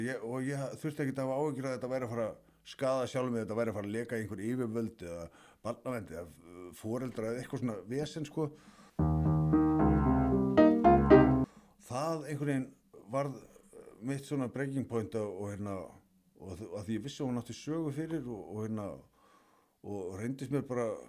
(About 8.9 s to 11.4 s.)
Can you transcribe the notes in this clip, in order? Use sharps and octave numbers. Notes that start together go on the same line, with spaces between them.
D#2
D#2
D#3
C#2
C3
G3
A#3 D#4
C#2 F4
C3 D#4 G4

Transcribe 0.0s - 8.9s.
Ég, og ég þurfti ekkit að hafa áhyggjur að þetta væri að fara að skada sjálf mig, þetta væri að fara að leka einhver yfirvöld eða barnavendi eða fóreldra eða eitthvað svona vesen sko.